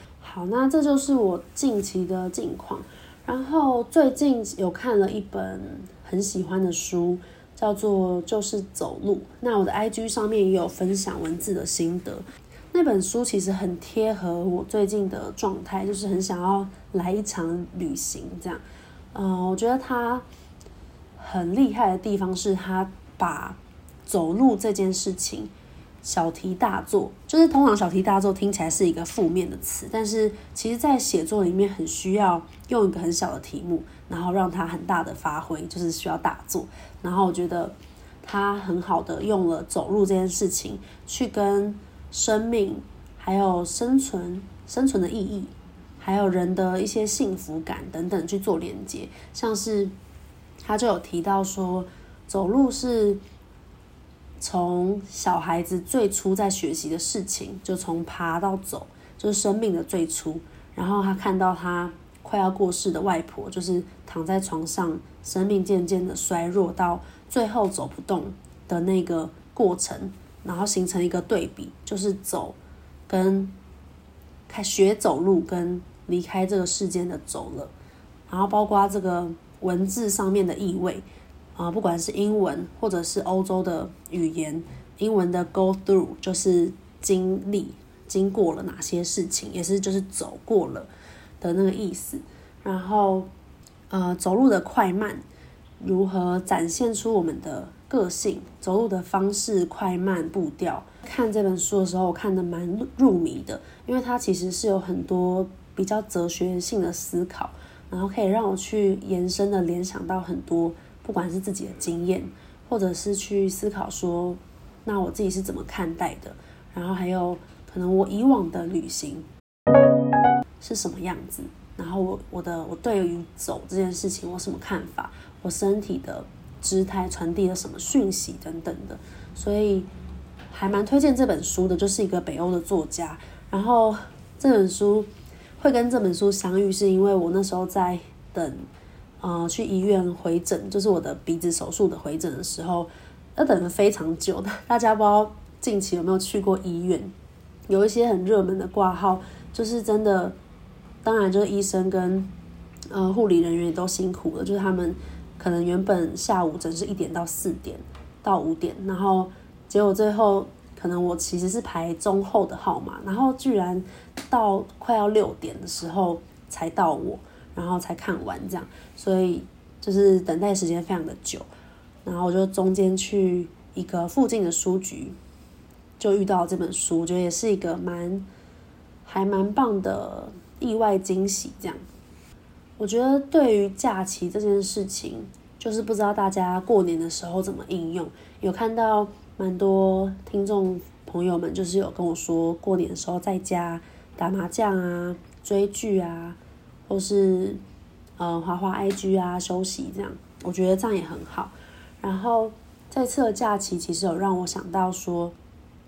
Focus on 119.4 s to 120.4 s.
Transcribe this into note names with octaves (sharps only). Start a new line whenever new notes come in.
C#3 B3 D#5
C#5
D#5
G#5
F#5